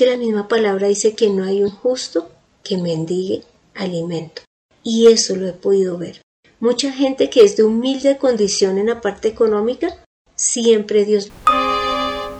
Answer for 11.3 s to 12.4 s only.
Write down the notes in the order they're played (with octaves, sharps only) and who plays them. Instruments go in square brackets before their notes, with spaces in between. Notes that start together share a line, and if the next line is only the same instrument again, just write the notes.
[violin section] C4 G#4 D5 [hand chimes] D#6